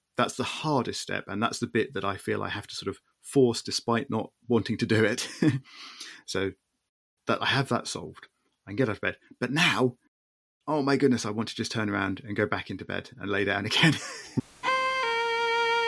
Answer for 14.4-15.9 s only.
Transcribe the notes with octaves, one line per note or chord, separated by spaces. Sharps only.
C5
A#4